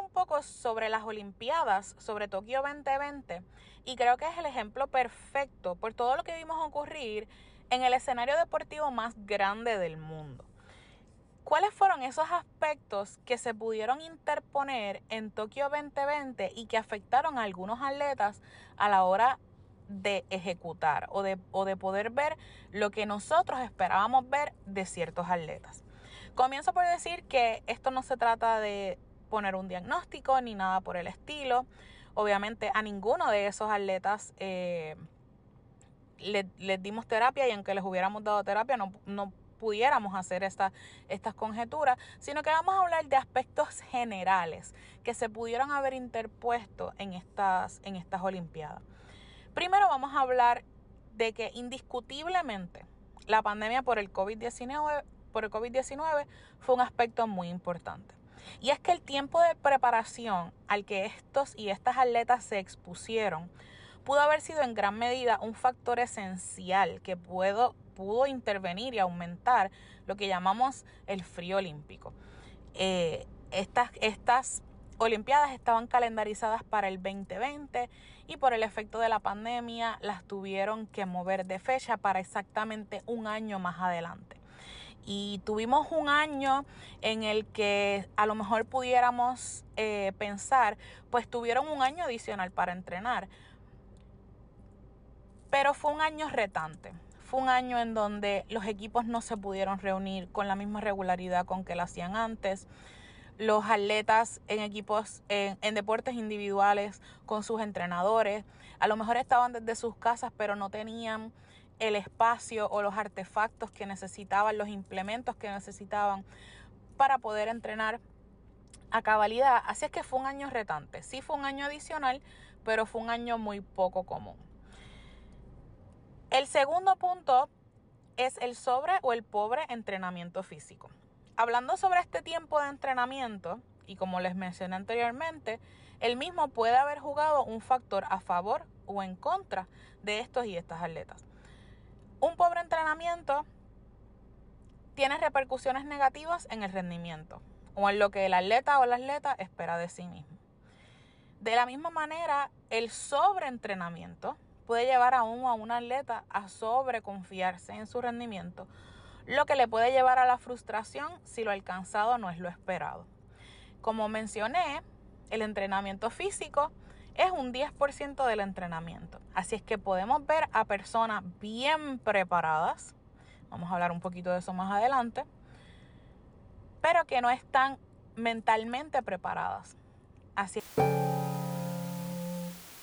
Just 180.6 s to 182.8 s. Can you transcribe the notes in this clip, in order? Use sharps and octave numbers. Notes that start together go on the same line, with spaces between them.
C#3 F3 A4 D5 G5 G#5